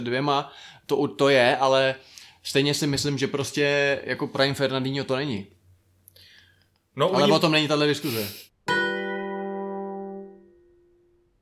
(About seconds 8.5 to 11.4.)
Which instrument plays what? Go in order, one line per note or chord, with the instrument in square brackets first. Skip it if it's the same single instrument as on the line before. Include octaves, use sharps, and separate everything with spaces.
[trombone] G3 [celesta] F4 A#6 G7 [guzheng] B4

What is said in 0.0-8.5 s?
dvěma, to, to je, ale stejně si myslím, že prostě jako Prime Fernandinho to není. No, Ale o tom není tahle diskuze.